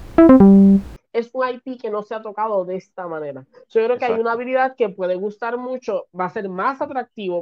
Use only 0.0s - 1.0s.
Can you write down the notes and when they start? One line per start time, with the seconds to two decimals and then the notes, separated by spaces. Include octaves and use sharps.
0.18 E4
0.29 C4
0.40 G3